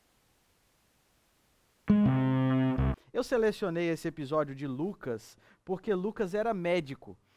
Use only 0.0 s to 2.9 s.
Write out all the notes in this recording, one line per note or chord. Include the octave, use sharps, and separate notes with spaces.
G#3
C3
C2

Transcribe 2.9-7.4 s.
Eu selecionei esse episódio de Lucas porque Lucas era médico.